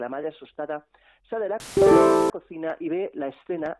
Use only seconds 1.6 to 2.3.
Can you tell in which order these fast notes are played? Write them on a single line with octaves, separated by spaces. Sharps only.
G4 D5 A4 E4 C5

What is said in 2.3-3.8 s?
cocina y ve la escena